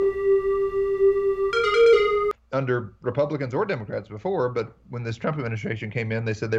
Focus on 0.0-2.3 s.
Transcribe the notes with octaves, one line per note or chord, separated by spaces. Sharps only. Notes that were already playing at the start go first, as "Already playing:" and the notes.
Already playing: G4
A#4
G#4
A#4
A#4
G#4